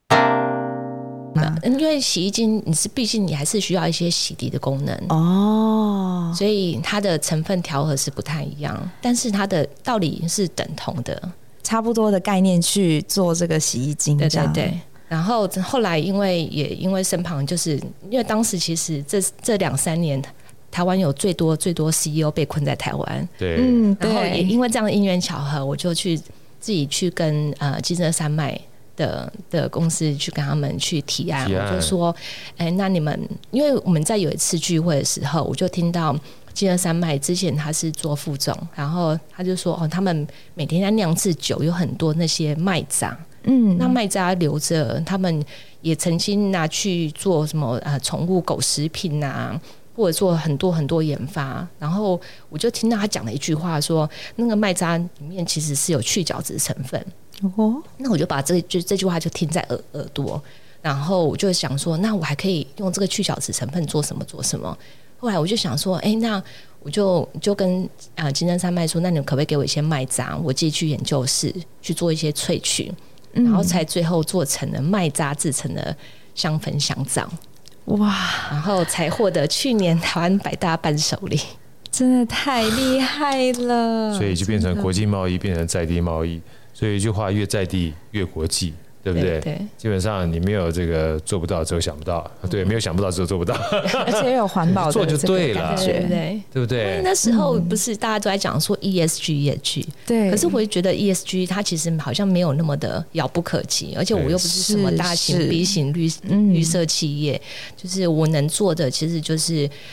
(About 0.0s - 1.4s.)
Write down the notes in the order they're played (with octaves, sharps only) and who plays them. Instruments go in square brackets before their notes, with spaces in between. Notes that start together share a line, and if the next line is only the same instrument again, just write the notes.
[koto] C3 A#3 D4